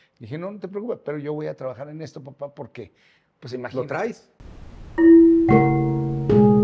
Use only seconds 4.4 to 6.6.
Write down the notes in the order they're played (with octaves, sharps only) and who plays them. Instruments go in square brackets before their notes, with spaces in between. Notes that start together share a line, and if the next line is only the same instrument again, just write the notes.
[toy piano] E4
[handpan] C#3 A3 A#4 [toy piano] G4 F#5
[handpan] B2 G#3 G#4